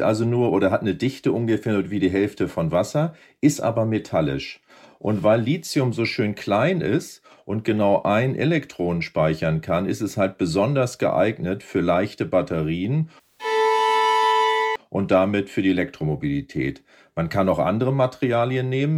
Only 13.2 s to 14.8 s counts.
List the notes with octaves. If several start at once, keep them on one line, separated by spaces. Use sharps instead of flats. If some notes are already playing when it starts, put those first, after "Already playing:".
A4 B5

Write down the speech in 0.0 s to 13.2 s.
also nur oder hat eine Dichte ungefähr wie die Hälfte von Wasser, ist aber metallisch. Und weil Lithium so schön klein ist und genau ein Elektron speichern kann, ist es halt besonders geeignet für leichte Batterien